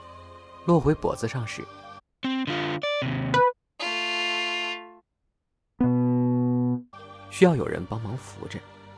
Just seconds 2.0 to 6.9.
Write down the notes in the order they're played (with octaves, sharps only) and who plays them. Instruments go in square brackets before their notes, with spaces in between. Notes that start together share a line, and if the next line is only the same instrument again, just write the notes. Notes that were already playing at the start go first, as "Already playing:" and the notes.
[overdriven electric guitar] C4
D3 F4
D5
D#2 C3
[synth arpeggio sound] B4
[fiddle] A3 F4
[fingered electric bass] B2 B3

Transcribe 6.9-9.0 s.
需要有人帮忙扶着，